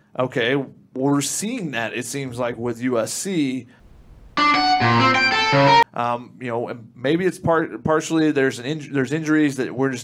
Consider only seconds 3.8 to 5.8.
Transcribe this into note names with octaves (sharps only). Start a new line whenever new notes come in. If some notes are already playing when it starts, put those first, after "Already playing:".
D4
F#5
A#2
C4
G5
A4
C#3
A#4